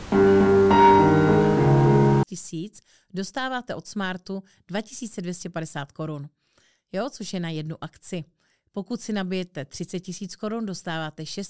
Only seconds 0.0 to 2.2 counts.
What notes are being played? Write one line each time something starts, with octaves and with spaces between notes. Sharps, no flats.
G2
G2
G2 A#5
D#3
G#3
C#2
G#3